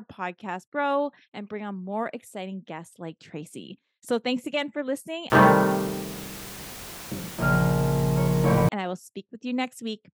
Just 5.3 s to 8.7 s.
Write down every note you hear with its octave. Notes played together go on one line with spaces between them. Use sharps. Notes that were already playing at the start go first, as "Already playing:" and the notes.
C3 D#3 G3 A3
A#1 C#3 F6
A#4 C#5
D#1 A1 A#2 C#5 G5 B5